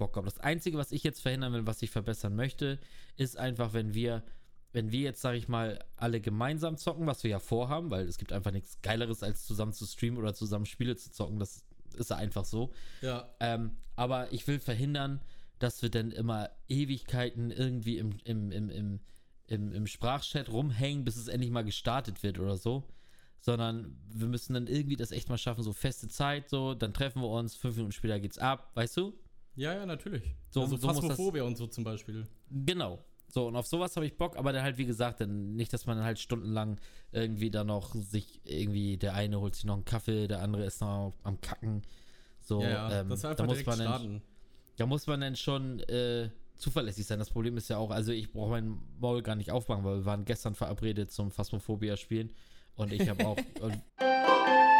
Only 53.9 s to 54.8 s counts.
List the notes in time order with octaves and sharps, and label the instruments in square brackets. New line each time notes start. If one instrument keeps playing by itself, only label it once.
[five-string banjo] C4 [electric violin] G5
[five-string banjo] E4 G4 C5
[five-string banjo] C4 [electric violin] A5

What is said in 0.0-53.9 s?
Bock habe. Das Einzige, was ich jetzt verhindern will, was ich verbessern möchte, ist einfach, wenn wir, wenn wir jetzt, sage ich mal, alle gemeinsam zocken, was wir ja vorhaben, weil es gibt einfach nichts Geileres, als zusammen zu streamen oder zusammen Spiele zu zocken. Das ist einfach so. Ja. Ähm, aber ich will verhindern, dass wir dann immer Ewigkeiten irgendwie im, im, im, im, im, im Sprachchat rumhängen, bis es endlich mal gestartet wird oder so. Sondern wir müssen dann irgendwie das echt mal schaffen, so feste Zeit, so, dann treffen wir uns, fünf Minuten später geht's ab, weißt du? Ja, ja, natürlich. So- also so muss das- Phasmophobia und so zum Beispiel. Genau. So, und auf sowas habe ich Bock, aber dann halt, wie gesagt, dann nicht, dass man dann halt stundenlang irgendwie dann noch sich irgendwie, der eine holt sich noch einen Kaffee, der andere ist noch am Kacken. So, Ja, ja, ähm, das ist da einfach muss direkt man dann, starten. Da muss man dann schon äh, zuverlässig sein. Das Problem ist ja auch, also ich brauche mein Maul gar nicht aufmachen, weil wir waren gestern verabredet zum Phasmophobia-Spielen. Und ich habe auch, und